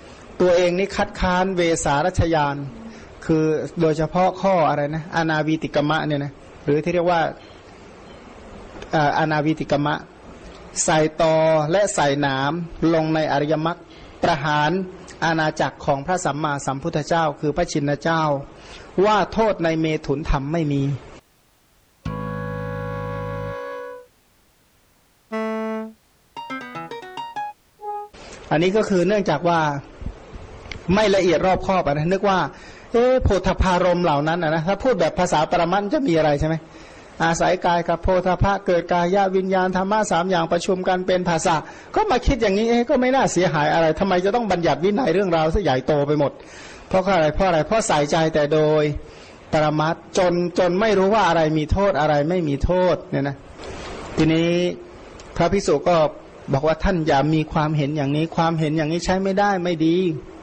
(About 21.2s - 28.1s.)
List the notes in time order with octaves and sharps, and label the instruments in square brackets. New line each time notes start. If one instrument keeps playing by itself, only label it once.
[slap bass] G#1 [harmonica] C#4 B4 C#5
[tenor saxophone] A3
[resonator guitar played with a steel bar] A#5
C4
B3
E3
A#4
F#4
A#5
G#5
[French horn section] G#4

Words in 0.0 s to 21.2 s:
ตัวเองนี่คัดค้านเวสารัชยานคือโดยเฉพาะข้ออะไรนะอนาวีติกมะเนี่ยนะหรือที่เรียกว่าอนาวีติกมะใส่ตอและใส่หนามลงในอริยมรรคประหารอาณาจักรของพระสัมมาสัมพุทธเจ้า คือพระชินเจ้าว่าโทษในเมถุนธรรมไม่มี